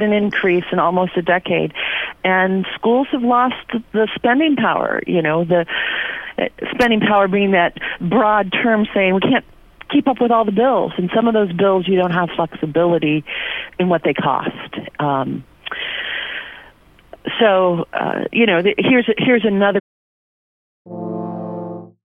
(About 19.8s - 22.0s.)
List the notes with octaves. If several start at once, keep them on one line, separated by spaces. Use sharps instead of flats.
A2 F3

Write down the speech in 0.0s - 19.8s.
an increase in almost a decade, and schools have lost the spending power. You know, the uh, spending power being that broad term saying we can't keep up with all the bills, and some of those bills you don't have flexibility in what they cost. Um, so uh, you know, the, here's here's another